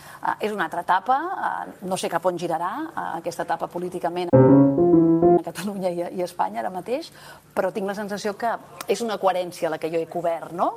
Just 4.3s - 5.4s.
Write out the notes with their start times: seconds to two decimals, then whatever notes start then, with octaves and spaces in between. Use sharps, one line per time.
4.33 C3 C4
4.48 C#3 C#4
4.77 F3 F4
4.93 E3 E4
5.22 F3 F4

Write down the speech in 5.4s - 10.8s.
a Catalunya i, a- i a Espanya ara mateix, però tinc la sensació que és una coherència la que jo he cobert, no?